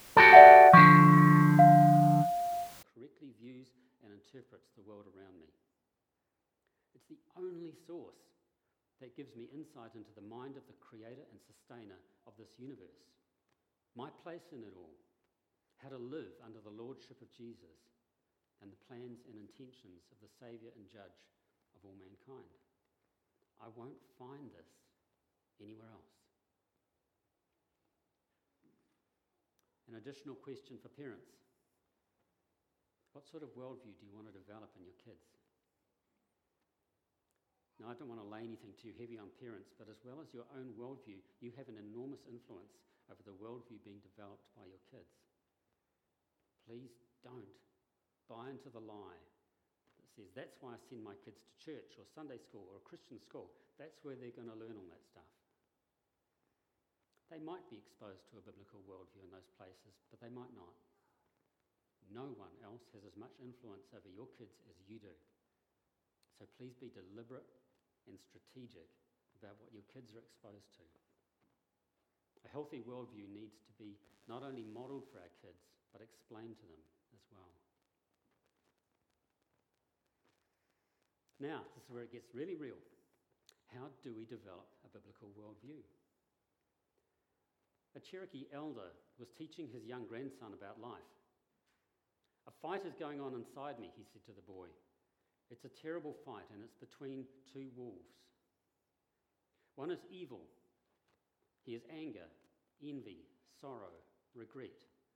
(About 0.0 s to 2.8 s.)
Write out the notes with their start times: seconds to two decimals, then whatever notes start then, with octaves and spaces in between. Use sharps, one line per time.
0.17 F#4 G4 A4
0.33 D5 E5 F#5
0.73 D3 F3 C#6
1.59 F5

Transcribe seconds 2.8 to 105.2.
correctly views and interprets the world around me. It's the only source that gives me insight into the mind of the creator and sustainer of this universe, my place in it all, how to live under the lordship of Jesus, and the plans and intentions of the Saviour and Judge of all mankind. I won't find this anywhere else. An additional question for parents What sort of worldview do you want to develop in your kids? Now, I don't want to lay anything too heavy on parents, but as well as your own worldview, you have an enormous influence over the worldview being developed by your kids. Please don't buy into the lie that says that's why I send my kids to church or Sunday school or a Christian school. That's where they're going to learn all that stuff. They might be exposed to a biblical worldview in those places, but they might not. No one else has as much influence over your kids as you do. So please be deliberate and strategic about what your kids are exposed to. A healthy worldview needs to be not only modelled for our kids, but explained to them as well. Now, this is where it gets really real. How do we develop a biblical worldview? A Cherokee elder was teaching his young grandson about life. A fight is going on inside me, he said to the boy. It's a terrible fight, and it's between two wolves. One is evil. He is anger, envy, sorrow, regret,